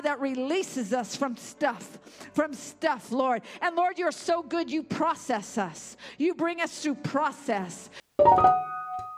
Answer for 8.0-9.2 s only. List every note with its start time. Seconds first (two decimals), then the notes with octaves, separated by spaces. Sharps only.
8.19 D5
8.25 A#5
8.32 F#5
8.38 D#6
8.44 F#5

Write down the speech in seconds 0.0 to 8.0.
that releases us from stuff, from stuff, Lord. And Lord, you're so good. You process us. You bring us through process.